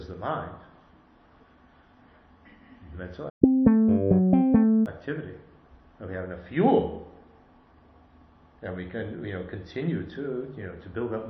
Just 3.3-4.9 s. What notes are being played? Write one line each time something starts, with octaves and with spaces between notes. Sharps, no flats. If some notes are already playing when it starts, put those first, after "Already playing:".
C4
A3
G2
F#3
C4
A3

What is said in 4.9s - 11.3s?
activity, and we have enough fuel, and we can you know continue to you know to build up